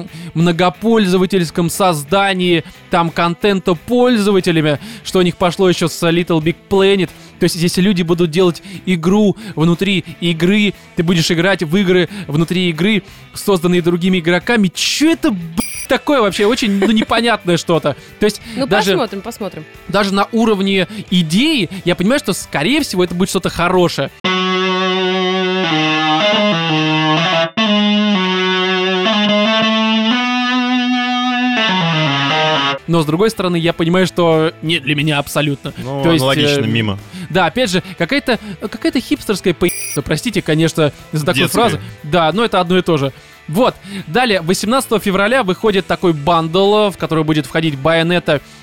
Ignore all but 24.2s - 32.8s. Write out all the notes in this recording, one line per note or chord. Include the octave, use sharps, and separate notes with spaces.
F#3
E3
D#3
G#3
A3
G#3
E3
D#3
E3
F#3
E3
A3
G#3
F#3
A3
G#3
G#3
A3
A3
B3
A3
F#3
E3
D#3
C#3
D#3
C#3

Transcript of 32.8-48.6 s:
Но, с другой стороны, я понимаю, что не для меня абсолютно. Ну, То есть, аналогично, э, мимо. Да, опять же, какая-то какая хипстерская по***, простите, конечно, за такую Детская. фразу. Да, но это одно и то же. Вот, далее, 18 февраля выходит такой бандл, в который будет входить Bayonetta